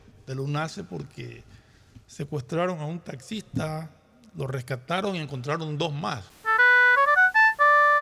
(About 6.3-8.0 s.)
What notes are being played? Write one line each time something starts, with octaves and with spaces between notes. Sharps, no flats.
A4
B4
C#5
D5
F#5
A5
D5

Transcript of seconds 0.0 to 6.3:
de la UNACE porque secuestraron a un taxista, lo rescataron y encontraron dos más.